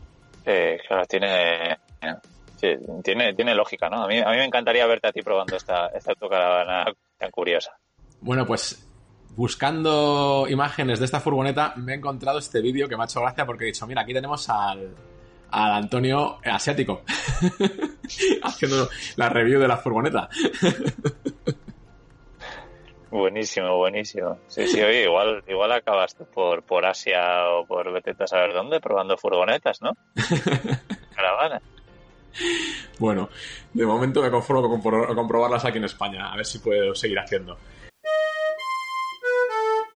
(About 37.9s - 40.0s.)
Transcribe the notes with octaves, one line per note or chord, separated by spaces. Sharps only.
D#5
C6
B4
A4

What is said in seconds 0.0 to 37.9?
Eh, claro, tiene, tiene, tiene lógica, ¿no? A mí, a mí me encantaría verte a ti probando esta, esta autocaravana tan curiosa. Bueno, pues buscando imágenes de esta furgoneta, me he encontrado este vídeo que me ha hecho gracia porque he dicho, mira, aquí tenemos al, al Antonio asiático haciendo la review de la furgoneta. buenísimo, buenísimo. Sí, sí, oye, igual, igual acabas por, por Asia o por vete a saber dónde probando furgonetas, ¿no? Caravana. Bueno, de momento me conformo con comprobarlas aquí en España, a ver si puedo seguir haciendo.